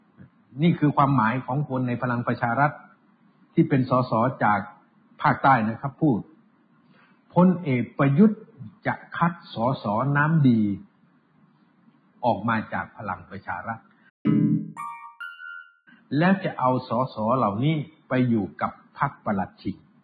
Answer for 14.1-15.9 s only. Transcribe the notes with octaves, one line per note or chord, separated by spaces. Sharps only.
C3 D#3 E3 G#3 A3 D4
A#5 C#6 D6
F6 F#6